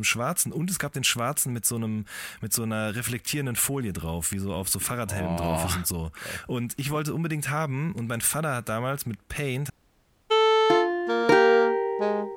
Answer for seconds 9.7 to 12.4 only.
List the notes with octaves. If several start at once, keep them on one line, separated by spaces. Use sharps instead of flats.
A4
F4
A#3
G4 A#4
G#3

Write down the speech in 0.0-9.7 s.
dem schwarzen und es gab den schwarzen mit so einem, mit so einer reflektierenden Folie drauf, wie so auf so Fahrradhelmen oh. drauf ist und so. Und ich wollte unbedingt haben und mein Vater hat damals mit Paint,